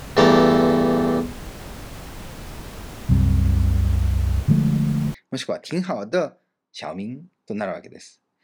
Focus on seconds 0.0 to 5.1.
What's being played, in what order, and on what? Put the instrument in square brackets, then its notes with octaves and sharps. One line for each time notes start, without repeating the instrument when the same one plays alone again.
[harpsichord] E2 G2 A3 F5 A#5 D6
[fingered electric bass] C2 F#2 C3 G3
D3 F3 G#3 A3